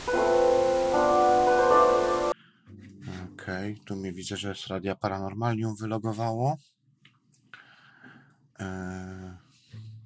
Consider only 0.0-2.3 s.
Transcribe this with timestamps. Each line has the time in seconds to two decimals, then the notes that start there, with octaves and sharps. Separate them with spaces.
0.07 B4
0.13 A3 C4 F4 C5
0.91 B3 D4 F4
1.47 B4
1.59 C5
1.70 A3 D4 F4 D5